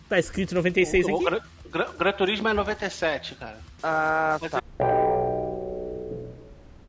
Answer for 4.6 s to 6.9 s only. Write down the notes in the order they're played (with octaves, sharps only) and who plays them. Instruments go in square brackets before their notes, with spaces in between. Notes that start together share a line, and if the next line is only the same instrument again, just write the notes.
[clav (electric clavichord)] B1 G4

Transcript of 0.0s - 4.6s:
Tá escrito 96 O, o aqui? Gran, Gran- Gran Turismo é 97, cara. Ah, Mas tá.